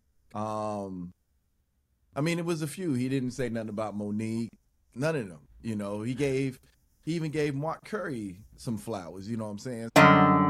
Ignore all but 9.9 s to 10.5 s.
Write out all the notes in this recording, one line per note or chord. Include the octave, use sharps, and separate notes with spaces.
F#2 D3 G3 D#5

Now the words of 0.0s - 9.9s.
Um, I mean, it was a few. He didn't say nothing about Mo'Nique. None of them. You know, he gave he even gave Mark Curry some flowers. You know what I'm saying?